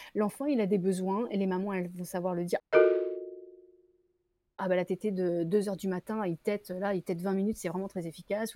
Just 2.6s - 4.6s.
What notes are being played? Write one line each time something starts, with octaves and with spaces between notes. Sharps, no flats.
F4 F#4 A4 A#4 D#5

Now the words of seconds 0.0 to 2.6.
L'enfant, il a des besoins et les mamans, elles vont savoir le dire.